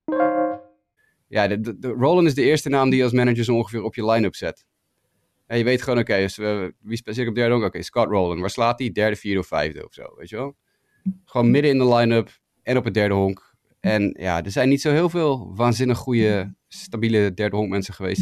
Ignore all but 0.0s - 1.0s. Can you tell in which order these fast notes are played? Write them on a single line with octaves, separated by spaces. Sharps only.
D#4 C5 C#5 F5